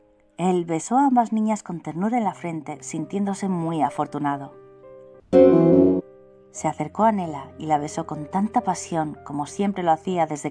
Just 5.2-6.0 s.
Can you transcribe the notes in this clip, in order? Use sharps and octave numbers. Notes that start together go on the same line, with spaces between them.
F#2 C4 F#4 C5
E3
F#2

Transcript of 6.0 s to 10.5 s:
Se acercó a Nela y la besó con tanta pasión como siempre lo hacía desde